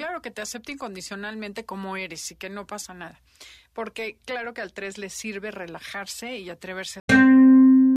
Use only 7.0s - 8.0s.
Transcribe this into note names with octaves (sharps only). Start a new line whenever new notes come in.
C4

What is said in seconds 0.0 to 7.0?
Claro que te acepte incondicionalmente como eres y que no pasa nada. Porque claro que al 3 le sirve relajarse y atreverse